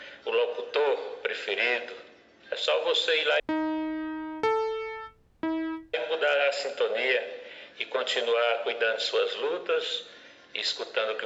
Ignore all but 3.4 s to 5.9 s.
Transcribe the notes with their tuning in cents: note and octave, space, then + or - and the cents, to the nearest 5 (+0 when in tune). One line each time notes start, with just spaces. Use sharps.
D#4 +10
A4 +5
E4 -45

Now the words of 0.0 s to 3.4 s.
o locutor preferido. É só você ir lá